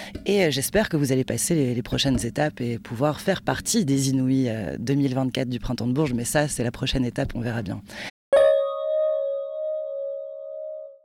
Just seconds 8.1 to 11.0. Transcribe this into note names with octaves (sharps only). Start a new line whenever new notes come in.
C#5 D#5